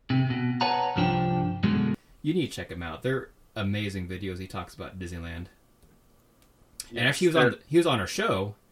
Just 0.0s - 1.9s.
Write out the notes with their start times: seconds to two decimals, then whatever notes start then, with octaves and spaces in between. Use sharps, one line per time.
0.10 C3
0.30 B2
0.61 B4 C#5 F#5 A5 A#5
0.96 C2 G2 F3 D4 C5 G5
1.63 F#2 B2 D3 F#3 G#3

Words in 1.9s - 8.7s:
You need to check them out. They're amazing videos. He talks about Disneyland. and actually, he was on They're- the, he was on our show.